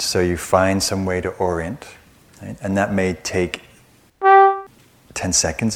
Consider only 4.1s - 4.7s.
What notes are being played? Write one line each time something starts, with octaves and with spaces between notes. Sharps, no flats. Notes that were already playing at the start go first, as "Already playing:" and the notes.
G4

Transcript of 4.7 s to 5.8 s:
10 seconds.